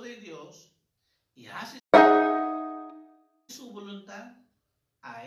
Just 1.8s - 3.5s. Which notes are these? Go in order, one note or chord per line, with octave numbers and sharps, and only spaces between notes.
D#4 F4 G#4 E5 F#5